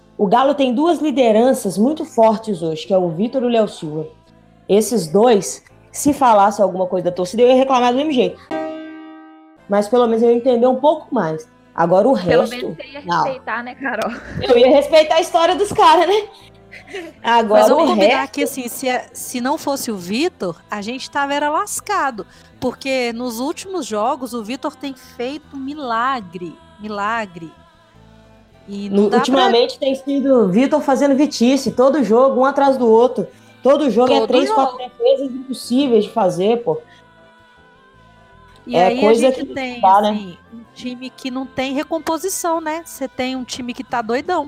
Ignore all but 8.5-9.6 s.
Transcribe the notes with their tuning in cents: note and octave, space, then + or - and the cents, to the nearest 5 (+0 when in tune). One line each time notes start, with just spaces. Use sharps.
D#4 +25 G4 +0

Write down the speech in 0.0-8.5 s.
O Galo tem duas lideranças muito fortes hoje, que é o Vitor e o Léo Silva. Esses dois, se falasse alguma coisa da torcida, eu ia reclamar do mesmo jeito.